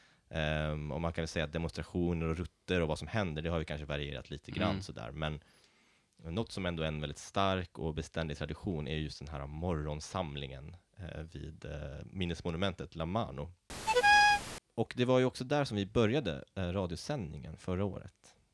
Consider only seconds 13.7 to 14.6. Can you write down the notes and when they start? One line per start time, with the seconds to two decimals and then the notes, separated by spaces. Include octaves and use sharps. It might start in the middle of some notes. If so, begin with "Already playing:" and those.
13.87 A5
13.95 B4
14.02 G#5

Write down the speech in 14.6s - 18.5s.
Och det var ju också där som vi började eh, radiosändningen förra året.